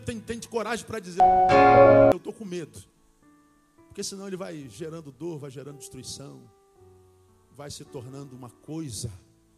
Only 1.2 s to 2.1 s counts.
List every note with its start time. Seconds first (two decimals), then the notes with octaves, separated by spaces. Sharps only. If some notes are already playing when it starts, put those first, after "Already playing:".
Already playing: F#3 F#5
1.49 A#2 G#3 C#4 F4
1.74 C#5
1.85 D#5